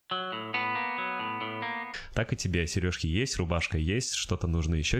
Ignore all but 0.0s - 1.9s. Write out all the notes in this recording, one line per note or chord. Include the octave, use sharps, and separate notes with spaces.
F#3
A2
A2 B3
A#3
F#3
A2
A2
A#3